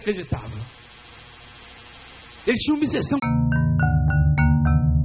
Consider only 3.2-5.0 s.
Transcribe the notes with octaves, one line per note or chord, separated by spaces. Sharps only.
D2 C3 D#3 A#3
G2 D#3
D2 D3
D#2 D3
D#2 D3 A#3
D2 C3 D#3